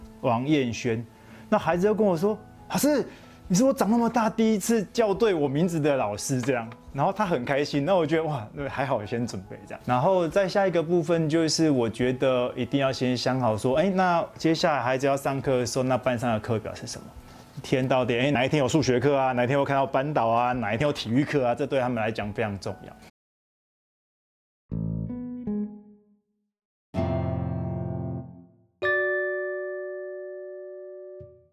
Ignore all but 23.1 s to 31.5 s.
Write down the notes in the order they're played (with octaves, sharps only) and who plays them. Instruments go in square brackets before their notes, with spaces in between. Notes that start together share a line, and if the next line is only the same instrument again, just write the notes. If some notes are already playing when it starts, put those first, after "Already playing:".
[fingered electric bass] A1
B3
G#3
[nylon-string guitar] F2 A2 C3 F3 A3 A#3
[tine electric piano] F#4 D5 D6 A6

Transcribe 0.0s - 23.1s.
王燕轩，那孩子又跟我说老师。你是我长那么大第一次叫对我名字的老师，这样，然后他很开心。那我觉得哇，那还好先准备这样。然后再下一个部分就是，我觉得一定要先想好说，哎，那接下来孩子要上课的时候，那班上的课表是什么？一天到底，哎，哪一天有数学课啊？哪一天会看到班导啊？哪一天有体育课啊？这对他们来讲非常重要。